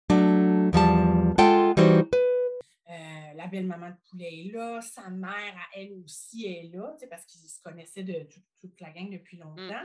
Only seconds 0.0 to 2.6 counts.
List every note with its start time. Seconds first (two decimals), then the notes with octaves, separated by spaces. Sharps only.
0.10 F#3 A3 D4
0.73 E2 F3 G3 A5
1.38 G#3 F4 A4 F#5 G5 A5
1.77 E3 G3 D#4 F#4 C5
2.13 B4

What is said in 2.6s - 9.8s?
Euh, la belle-maman de poulet est là, sa mère, elle aussi, est là, parce qu'ils se connaissaient de toute la gang depuis longtemps.